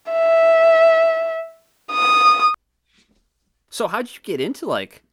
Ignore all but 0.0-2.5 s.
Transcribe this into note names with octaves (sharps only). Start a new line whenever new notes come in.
E5
D#6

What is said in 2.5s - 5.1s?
So how'd you get into like